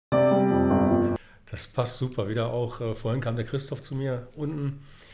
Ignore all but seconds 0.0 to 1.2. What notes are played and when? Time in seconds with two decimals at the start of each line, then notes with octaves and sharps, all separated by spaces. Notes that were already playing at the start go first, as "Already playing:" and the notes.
0.12 C3 D5
0.31 G3
0.51 F2
0.70 G1
0.91 F3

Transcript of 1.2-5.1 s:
Das passt super. Wieder auch, äh, vorhin kam der Christoph zu mir unten.